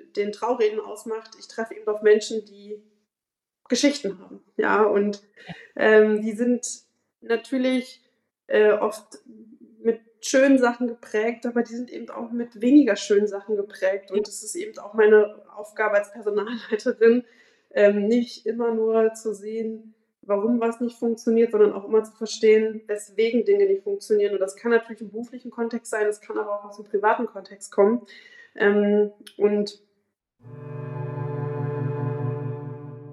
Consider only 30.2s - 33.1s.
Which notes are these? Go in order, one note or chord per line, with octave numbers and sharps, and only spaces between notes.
B2 D3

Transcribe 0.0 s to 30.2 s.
den Traureden ausmacht. Ich treffe eben auf Menschen, die Geschichten haben. Ja, und ähm, die sind natürlich äh, oft mit schönen Sachen geprägt, aber die sind eben auch mit weniger schönen Sachen geprägt. Und es ist eben auch meine Aufgabe als Personalleiterin, ähm, nicht immer nur zu sehen, warum was nicht funktioniert, sondern auch immer zu verstehen, weswegen Dinge nicht funktionieren. Und das kann natürlich im beruflichen Kontext sein, es kann aber auch aus dem privaten Kontext kommen. Ähm, und